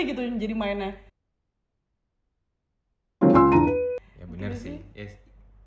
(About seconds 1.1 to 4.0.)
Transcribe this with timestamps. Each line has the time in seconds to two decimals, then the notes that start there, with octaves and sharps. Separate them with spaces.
3.21 D3 D#3 F#3 G#3 C4 F4
3.34 C#2 G#5 C6 E6
3.52 E2 D4 A#5 D#7
3.67 B4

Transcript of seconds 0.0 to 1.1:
gitu jadi mainnya?